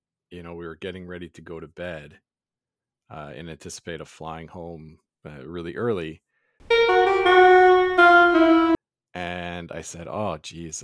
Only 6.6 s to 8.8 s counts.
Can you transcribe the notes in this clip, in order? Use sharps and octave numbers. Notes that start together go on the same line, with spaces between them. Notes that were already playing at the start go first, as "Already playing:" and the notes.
A#4
F#4
G4
F#4
F4
E4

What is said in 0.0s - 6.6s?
you know, we were getting ready to go to bed uh in anticipate of flying home uh, really early.